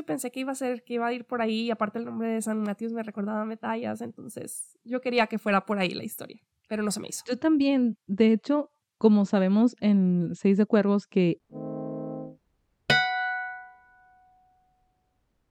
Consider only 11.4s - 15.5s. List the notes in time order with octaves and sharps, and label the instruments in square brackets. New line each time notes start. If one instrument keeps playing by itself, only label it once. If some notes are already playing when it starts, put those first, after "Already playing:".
[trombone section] D#3 A3 C4
[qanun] F#5 B5